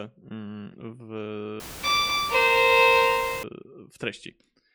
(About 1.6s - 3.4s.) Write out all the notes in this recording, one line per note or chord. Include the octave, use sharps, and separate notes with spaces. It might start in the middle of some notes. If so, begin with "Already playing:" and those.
D6
A#4 C5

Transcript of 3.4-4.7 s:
w treści.